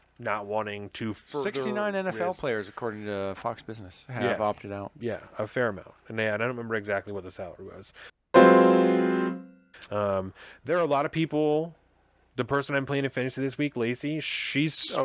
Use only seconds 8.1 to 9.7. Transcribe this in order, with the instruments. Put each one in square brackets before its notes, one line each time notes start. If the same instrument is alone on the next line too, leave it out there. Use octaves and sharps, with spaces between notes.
[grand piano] F#3 G#3 C4 F4 B4 C5